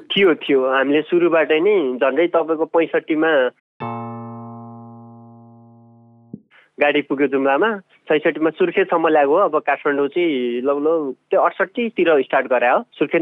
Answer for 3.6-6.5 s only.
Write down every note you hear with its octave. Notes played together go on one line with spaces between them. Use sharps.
A#2 A4 A5